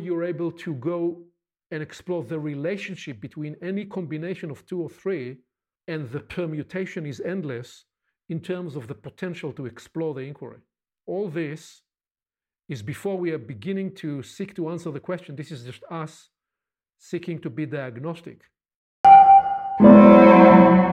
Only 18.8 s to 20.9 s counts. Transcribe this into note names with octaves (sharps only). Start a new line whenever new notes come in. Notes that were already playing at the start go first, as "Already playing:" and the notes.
G5
F#3 G#3 B3 E4 C5 D5